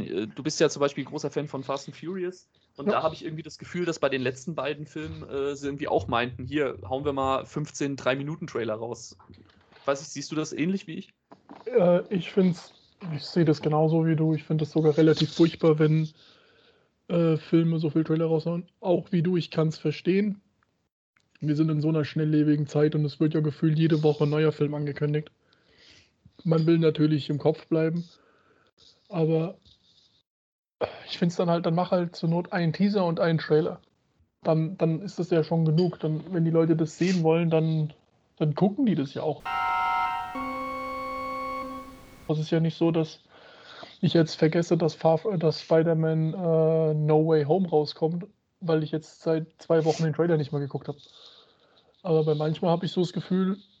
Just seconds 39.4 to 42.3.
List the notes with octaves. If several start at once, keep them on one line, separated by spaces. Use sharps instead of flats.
F#5 G5 A#5 C6 E6 F6
C4 C#6